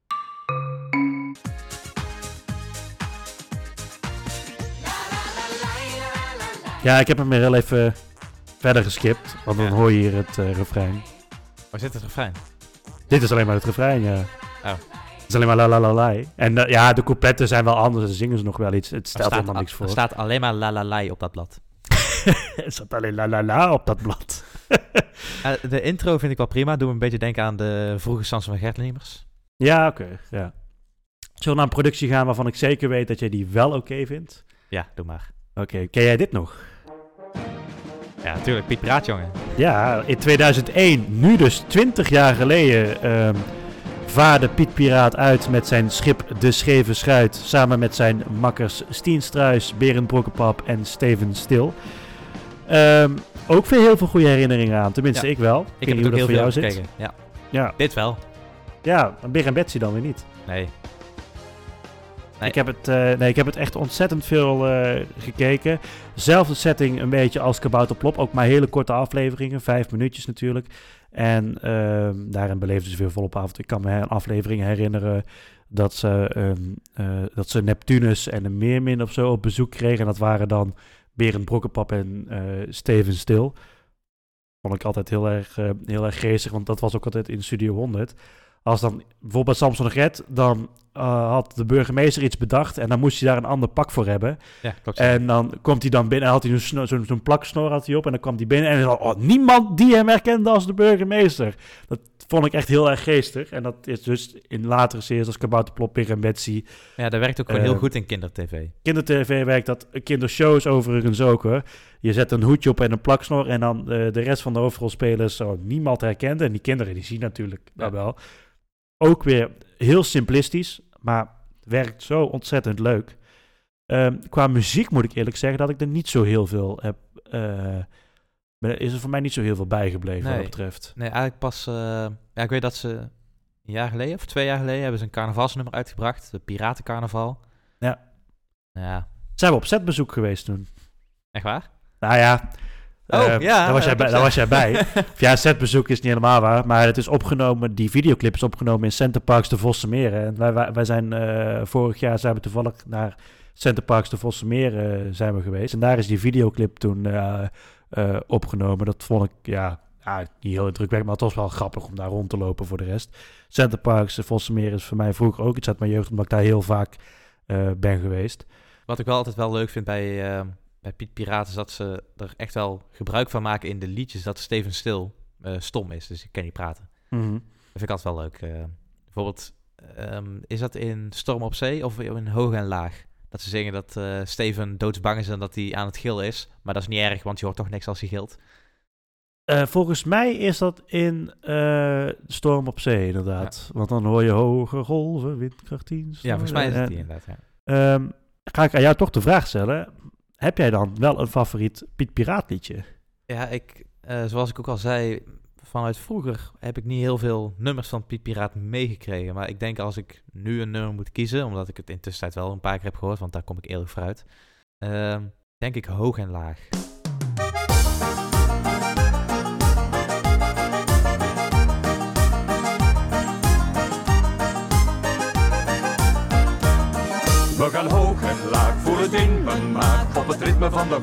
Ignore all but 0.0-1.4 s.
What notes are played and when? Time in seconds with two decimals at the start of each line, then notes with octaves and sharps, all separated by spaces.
0.11 D6
0.49 C#3
0.93 C#4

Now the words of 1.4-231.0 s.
Ja, ik heb hem weer heel even verder geskipt. Want dan Ja. hoor je hier het eh, refrein. Waar zit het refrein? Dit is alleen maar het refrein, ja. Oh. is alleen maar la la la la. En eh, ja, de coupletten zijn wel anders. Ze zingen ze nog wel iets. Het stelt staat, helemaal niks voor. er staat alleen maar la la la op dat blad. Er staat alleen la la la op dat blad. Eh, de intro vind ik wel prima. Doe me een beetje denken aan de vroege Samson van Gertlimers. Ja, oké. ja. Zullen we naar een productie gaan waarvan ik zeker weet dat jij die wel oké vindt? Ja, doe maar. Oké, ken jij dit nog? Ja, natuurlijk. Piet Praat, jongen. Ja, in 2001, nu dus 20 jaar geleden, ehm, vaarde Piet Piraat uit met zijn schip De Scheve Schuit. Samen met zijn makkers Stien Struis, Berend Brokkenpap en Steven Stil. Ehm, ook weer heel veel goede herinneringen aan, tenminste Ja. ik wel. Ik weet heb het ook heel veel voor jou zit. Ja. Ja, Dit wel. ja, Big en Betsy dan weer niet. Nee. Ik, heb het, eh, nee, ik heb het echt ontzettend veel eh, gekeken. Zelfde setting een beetje als Kabouter Plop. Ook maar hele korte afleveringen. Vijf minuutjes natuurlijk. En ehm, daarin beleefden ze weer volop avond. Ik kan me een aflevering herinneren dat ze, ehm, eh, dat ze Neptunus en een Meermin of zo op bezoek kregen. En dat waren dan Berend Brokkenpap en Steven Stil. Vond ik altijd heel erg, heel erg geestig, want dat was ook altijd in Studio 100. Als dan bijvoorbeeld Samson Gret, dan eh, had de burgemeester iets bedacht en dan moest hij daar een ander pak voor hebben. Ja, klopt. En dan komt hij dan binnen en had hij zo'n zo'n zo'n plaksnor had hij op en dan kwam hij binnen en dan oh, niemand die hem herkende als de burgemeester. Dat vond ik echt heel erg geestig en dat is dus in latere series als Kabouterplop, Pig en Betsy. Ja, dat werkt ook gewoon Eh, heel goed in kindertv. Kindertv werkt dat, kindershows overigens ook hoor. Je zet een hoedje op en een plaksnor en dan eh, de rest van de hoofdrolspelers zo niemand herkende. En die kinderen die zien natuurlijk Ja. wel. Ook weer heel simplistisch, maar werkt zo ontzettend leuk. Ehm, qua muziek moet ik eerlijk zeggen dat ik er niet zo heel veel heb. eh, is er voor mij niet zo heel veel bijgebleven wat dat betreft. Nee, eigenlijk pas... eh, ja, ik weet dat ze een jaar geleden of twee jaar geleden hebben ze een carnavalsnummer uitgebracht. De Piratencarnaval. Ja. Ja, Zijn we op setbezoek geweest toen? echt waar? Nou ja. Oh, eh, ja, Daar was, eh, jij bij, op daar was jij bij. Of ja, setbezoek is niet helemaal waar. Maar het is opgenomen, die videoclip is opgenomen in Center Parks de Vossenmeren. En wij, wij, wij zijn eh, vorig jaar zijn we toevallig naar Center Parks de Vossenmeren eh, zijn we geweest. En daar is die videoclip toen eh, eh, opgenomen. Dat vond ik, ja, ja, niet heel indrukwekkend, maar het was wel grappig om daar rond te lopen voor de rest. Center Parks de Vossenmeren is voor mij vroeger ook iets uit mijn jeugd, omdat ik daar heel vaak eh, ben geweest. Wat ik wel altijd wel leuk vind bij, eh, bij Piet Piraat is dat ze er echt wel gebruik van maken in de liedjes dat Steven Stil eh, stom is. Dus ik kan niet praten. Mhm. Dat vind ik altijd wel leuk. eh. bijvoorbeeld, ehm, is dat in Storm op Zee of in Hoog en Laag? Dat ze zeggen dat eh, Steven doodsbang is en dat hij aan het gillen is. Maar dat is niet erg, want je hoort toch niks als hij gilt. Volgens mij is dat in Storm op Zee, inderdaad. Want dan hoor je hoge golven, windkracht 10. Ja, volgens mij is het die inderdaad, ja. ehm, ga ik aan jou toch de vraag stellen. Heb jij dan wel een favoriet Piet Piraat liedje? Ja, ik, eh, zoals ik ook al zei, vanuit vroeger heb ik niet heel veel nummers van Piet Piraat meegekregen. Maar ik denk als ik nu een nummer moet kiezen, omdat ik het in tussentijd wel een paar keer heb gehoord, want daar kom ik eerlijk vooruit. ehm, denk ik hoog en laag. We gaan hoog en laag, voel het in mijn maag Op het ritme van de